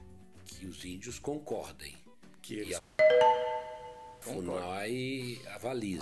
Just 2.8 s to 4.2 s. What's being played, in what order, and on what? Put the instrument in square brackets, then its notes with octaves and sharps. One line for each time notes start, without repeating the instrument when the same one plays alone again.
[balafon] D#5
B4
A5